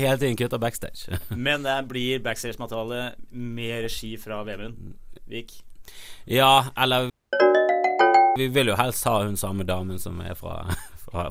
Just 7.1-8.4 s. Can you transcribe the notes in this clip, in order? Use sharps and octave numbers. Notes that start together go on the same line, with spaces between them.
C#5
D4 F#4 A#4 D5
D#5
F5
F#5
F4 A4 C#5 G5
G5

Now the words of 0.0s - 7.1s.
hele tiden kutter backstage. Men det blir backstage-materiale med regi fra Vemund Vik. Ja, eller